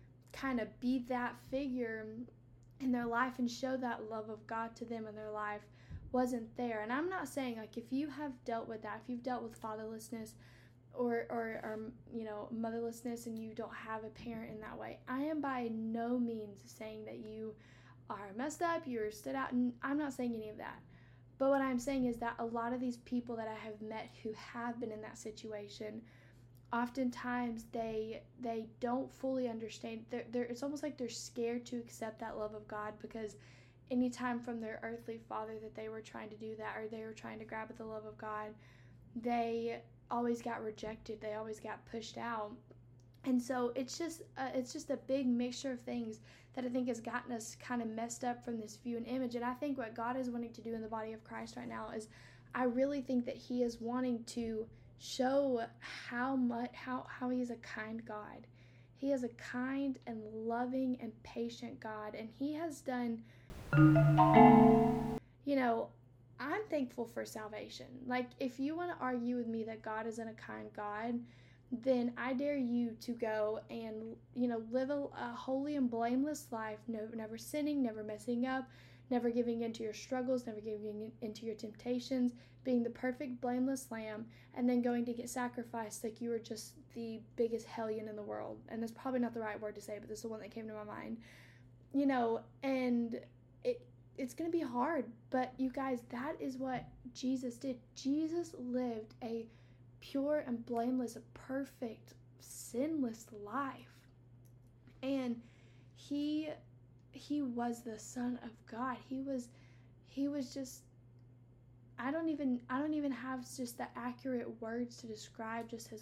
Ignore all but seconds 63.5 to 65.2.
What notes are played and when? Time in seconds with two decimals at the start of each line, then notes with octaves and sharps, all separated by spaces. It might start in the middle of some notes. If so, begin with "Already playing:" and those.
63.73 D3 D#4
63.95 E5
64.18 F#5 A#5 C6
64.34 A3 B3 A4 F5 G#5